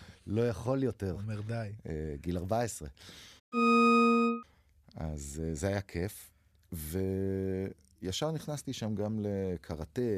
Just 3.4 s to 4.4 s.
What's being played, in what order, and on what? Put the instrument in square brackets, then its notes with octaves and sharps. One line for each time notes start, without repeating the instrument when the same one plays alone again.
[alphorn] A#3 [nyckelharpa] D#6